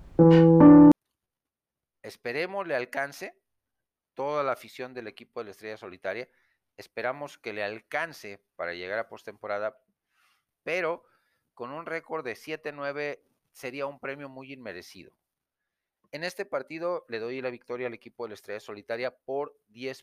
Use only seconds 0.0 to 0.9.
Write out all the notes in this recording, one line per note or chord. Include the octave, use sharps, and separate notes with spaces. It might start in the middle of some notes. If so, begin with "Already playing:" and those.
E3
D4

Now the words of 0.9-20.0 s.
Esperemos le alcance toda la afición del equipo de la Estrella Solitaria. Esperamos que le alcance para llegar a postemporada, pero con un récord de 7-9 sería un premio muy inmerecido. En este partido le doy la victoria al equipo de la Estrella Solitaria por 10